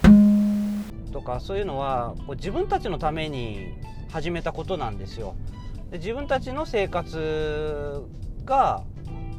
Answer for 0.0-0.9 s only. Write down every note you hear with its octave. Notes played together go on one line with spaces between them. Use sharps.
G#3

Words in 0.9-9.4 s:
ルとかそういうのはこう自分たちのために始めたことなんですよ。で自分たちの生活が、